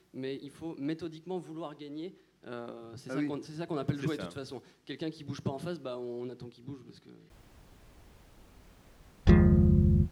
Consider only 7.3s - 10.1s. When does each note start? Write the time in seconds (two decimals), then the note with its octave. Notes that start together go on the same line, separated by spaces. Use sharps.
9.27 F#1 D#2 F3 G#3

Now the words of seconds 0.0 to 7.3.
mais il faut méthodiquement vouloir gagner. Euh, c'est Ah ça oui. qu'on c'est ça qu'on appelle C'est jouer de toute façon. Quelqu'un qui bouge pas en face, bah, on attend qu'il bouge parce que